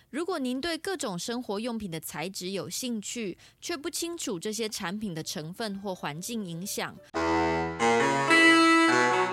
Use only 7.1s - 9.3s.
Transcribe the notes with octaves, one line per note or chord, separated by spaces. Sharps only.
E2
A#2
C#3
E4
B2
F#3